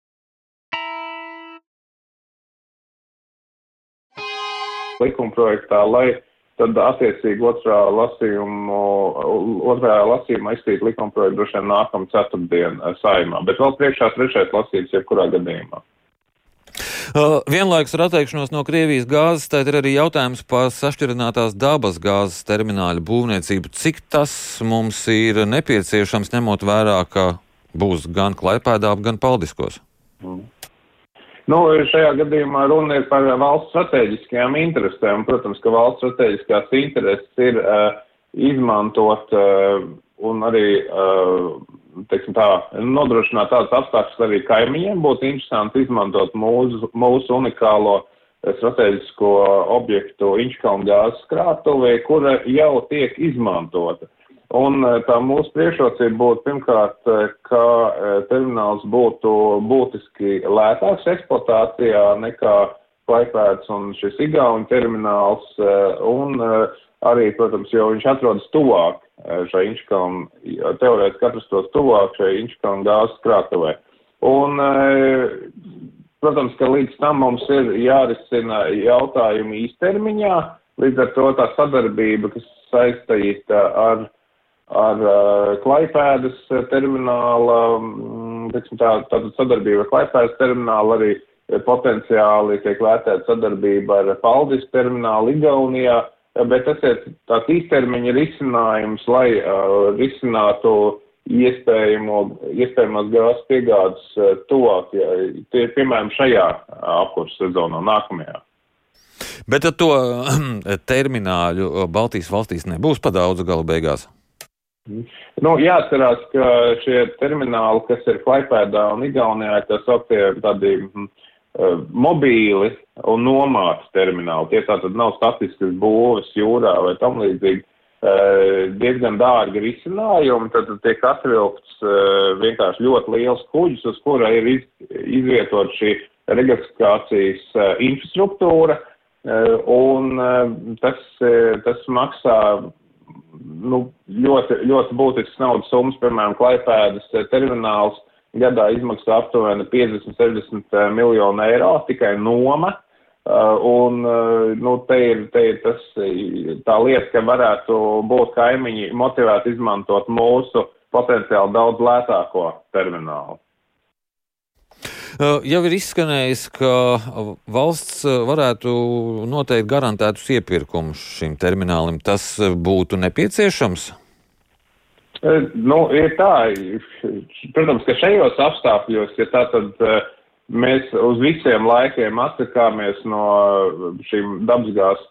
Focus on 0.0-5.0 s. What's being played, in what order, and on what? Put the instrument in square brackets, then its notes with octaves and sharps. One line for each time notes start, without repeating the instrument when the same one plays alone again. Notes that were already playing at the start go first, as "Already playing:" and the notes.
[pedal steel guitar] E4 A#5
[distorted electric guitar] G#4 [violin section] G5 C6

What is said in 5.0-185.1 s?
likuma projektā, lai tad attiecīgi otrā lasījumu, otrajā lasījumā izstīt likuma projektu droši vien nākam ceturtdien saimā, bet vēl priekšā trešais lasījums jebkurā gadījumā. Vienlaikus ar atteikšanos no Krievijas gāzes, tad ir arī jautājums par sašķirinātās dabas gāzes termināļu būvniecību. Cik tas mums ir nepieciešams, ņemot vērā, ka būs gan klaipēdā, gan paldiskos? Mm. Nu, šajā gadījumā runa ir par valsts strateģiskajām interesēm. Protams, ka valsts strateģiskās intereses ir uh, izmantot uh, un arī, uh, teiksim tā, nodrošināt tādas apstākļas arī kaimiņiem. Būtu interesanti izmantot mūsu, mūsu unikālo strateģisko objektu Inčkalnu gāzes krātuvē, kura jau tiek izmantota. Un eh, tā mūsu priekšrocība būtu pirmkārt, eh, ka eh, termināls būtu būtiski lētāks eksploatācijā nekā Klaipēds un šis Igauņu termināls, un arī, protams, jo viņš atrodas tuvāk šai Inčkam, teorētiski atrastos tuvāk šai Inčkam gāzes krātavē. Un, protams, ka līdz tam mums ir jārisina jautājumi īstermiņā, līdz ar to tā sadarbība, kas saistīta ar ar uh, Klaipēdas termināla, mm, teiksim, tā, tātad sadarbība ar Klaipēdas terminālu arī potenciāli tiek vērtēta sadarbība ar Paldis terminālu Igaunijā, bet tas ir tāds īstermiņa risinājums, lai uh, risinātu iespējamo, iespējamās gāzes piegādes uh, tuvāk, ja, tie piemēram šajā apkursu sezonā, nākamajā. Bet to termināļu Baltijas valstīs nebūs pa daudz galu beigās. Nu, jāatcerās, ka šie termināli, kas ir Klaipēdā un Igaunijā, ir tā sauktie tādi uh, mobīli un nomāts termināli. Tie tātad nav statiskas būves jūrā vai tam līdzīgi. Uh, diezgan dārgi risinājumi, tad tiek atvilkts uh, vienkārši ļoti liels kuģis, uz kura ir iz, izvietot šī regasifikācijas infrastruktūra, un tas, tas maksā nu, ļoti, ļoti būtisks naudas summas, piemēram, Klaipēdas eh, termināls gadā izmaksā aptuveni 50-60 eh, miljonu eiro tikai noma. Uh, un, nu, te ir, te ir tas, tā lieta, ka varētu būt kaimiņi motivēti izmantot mūsu potenciāli daudz lētāko terminālu. Uh, jau ir izskanējis, ka valsts uh, varētu noteikt garantētus iepirkumus šim terminālim. Tas būtu nepieciešams? Nu, ir tā, protams, ka šajos apstākļos, ja tā tad mēs uz visiem laikiem atsakāmies no šīm dabasgāzes